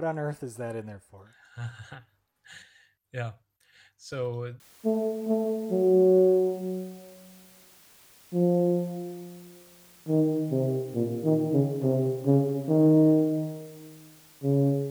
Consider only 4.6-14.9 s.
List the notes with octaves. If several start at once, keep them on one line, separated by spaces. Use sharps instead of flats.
A3
A3
F#3
F3
D#3
C3
A#2
D#3
C#3
C3
C#3
D#3
C#3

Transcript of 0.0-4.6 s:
on earth is that in there for? yeah. So